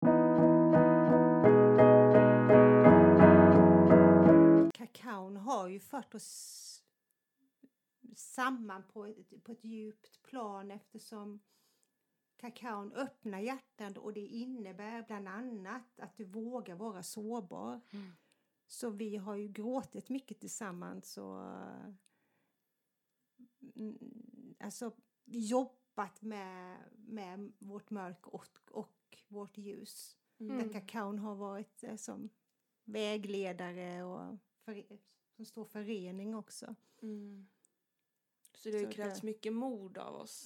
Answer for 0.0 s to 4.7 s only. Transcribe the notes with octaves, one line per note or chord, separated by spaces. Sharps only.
E3 B3 D#4
E3 B3 D#4
E3 B3 D#4
E3 B3 D#4
B2 G#3 D#4 G#4 D#5
B2 G#3 D#4 G#4 D#5
B2 G#3 D#4 G#4 D#5
B2 G#3 D#4 G#4 D#5
F#2 E3 B3 D#4 G#4
F#2 E3 B3 D#4 G#4
F#2 E3 B3 D#4 G#4
F#2 E3 B3 D#4 G#4
E3 G#3 C#4 E4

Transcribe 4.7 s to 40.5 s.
kakaon har ju fört oss samman på ett, på ett djupt plan eftersom kakaon öppnar hjärtan och det innebär bland annat att du vågar vara sårbar. Så vi har ju gråtit mycket tillsammans och mm, alltså jobbat med, med vårt mörk och, och vårt ljus. Där kakaon har varit eh, som vägledare och för, som står förening också. Så det har krävts mycket mod av oss.